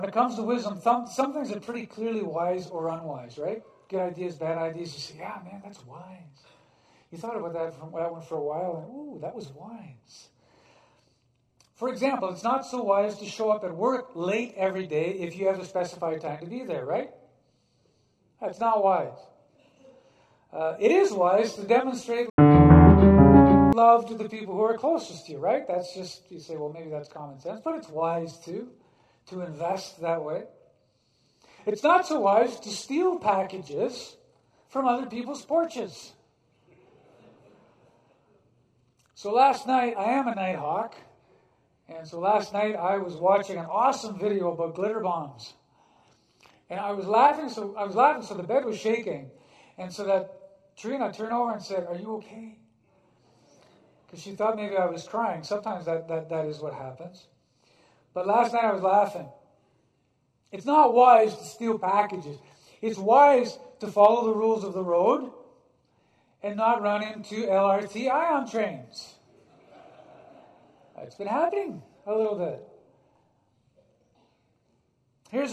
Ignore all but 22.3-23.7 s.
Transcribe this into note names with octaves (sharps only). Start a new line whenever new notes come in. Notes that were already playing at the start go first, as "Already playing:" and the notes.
D3
E2
E2
G3
G3
C#3
C#4
G3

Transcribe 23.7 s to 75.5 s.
love to the people who are closest to you, right? That's just, you say, well, maybe that's common sense, but it's wise too, to invest that way. It's not so wise to steal packages from other people's porches. So last night, I am a Nighthawk. And so last night I was watching an awesome video about glitter bombs. And I was laughing, so I was laughing, so the bed was shaking. And so that Trina turned over and said, Are you okay? Because she thought maybe I was crying. Sometimes that, that, that is what happens. But last night I was laughing. It's not wise to steal packages. It's wise to follow the rules of the road and not run into LRT ion trains. It's been happening a little bit. Here's